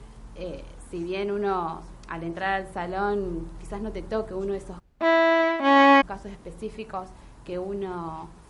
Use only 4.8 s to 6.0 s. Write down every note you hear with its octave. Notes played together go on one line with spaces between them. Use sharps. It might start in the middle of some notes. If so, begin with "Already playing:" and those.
E4
C#4